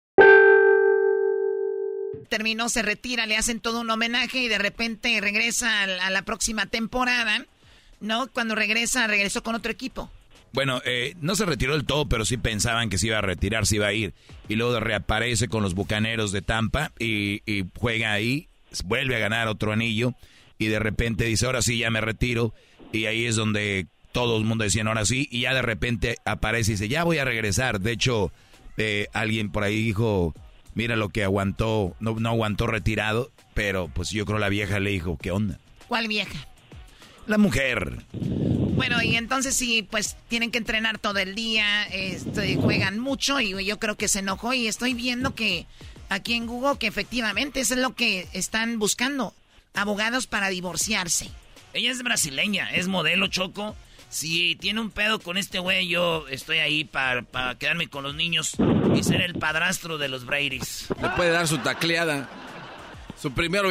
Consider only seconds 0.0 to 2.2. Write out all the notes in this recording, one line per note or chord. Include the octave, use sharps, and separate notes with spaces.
G4 A4 G6